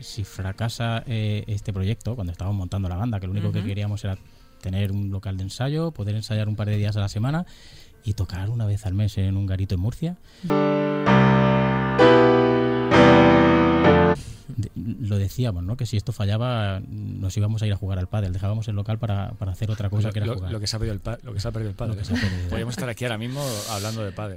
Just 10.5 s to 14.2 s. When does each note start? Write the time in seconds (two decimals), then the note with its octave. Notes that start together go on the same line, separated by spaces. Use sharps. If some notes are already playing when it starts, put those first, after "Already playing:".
Already playing: D3 G3 D4 A4
11.06 C2 C3 G3
11.99 B2 B3 E4 G4 B4
12.91 E2 C3 E3 G3 B3
13.84 F2 D3 F3 A3 D4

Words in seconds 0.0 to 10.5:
si fracasa eh, este proyecto, cuando estábamos montando la banda, que lo único que queríamos era tener un local de ensayo, poder ensayar un par de días a la semana y tocar una vez al mes en un garito en Murcia.